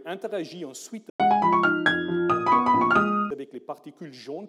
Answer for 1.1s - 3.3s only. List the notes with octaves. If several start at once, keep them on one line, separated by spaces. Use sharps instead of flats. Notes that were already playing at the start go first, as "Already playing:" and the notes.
G#3 F#5
G#5
F3 B5
C#6
D#4 F6
F2 G#6
F3
A#2 D#6
B5
B3 C#6
B5
A#1
C#6
F6
G#3 D#6